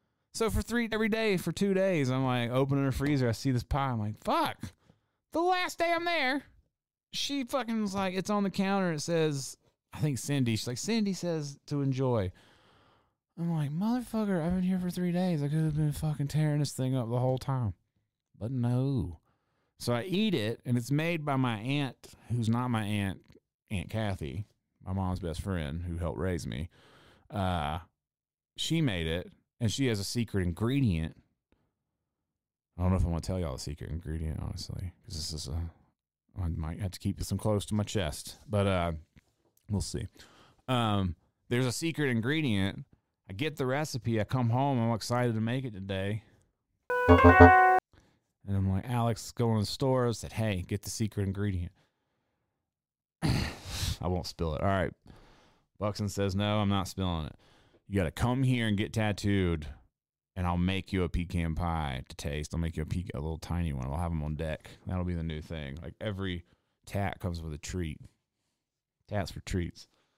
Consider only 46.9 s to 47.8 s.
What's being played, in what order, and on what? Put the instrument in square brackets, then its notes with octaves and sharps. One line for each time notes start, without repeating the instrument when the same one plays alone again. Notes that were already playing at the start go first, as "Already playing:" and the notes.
Already playing: [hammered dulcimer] B4
[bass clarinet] F2 [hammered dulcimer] C#5
[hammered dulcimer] C5
[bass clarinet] F2
[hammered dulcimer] F#4
[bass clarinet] F2